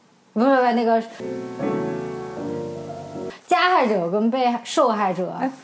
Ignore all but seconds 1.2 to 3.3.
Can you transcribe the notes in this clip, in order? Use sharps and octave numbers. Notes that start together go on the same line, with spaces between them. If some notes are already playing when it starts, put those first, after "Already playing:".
Already playing: B2 F#3 A3 C4
E2 C#3 F#3 A3 C#5
G2 D3 F3 A#3 D5
E5
F5
E5
F#3 A#3 C#4 E5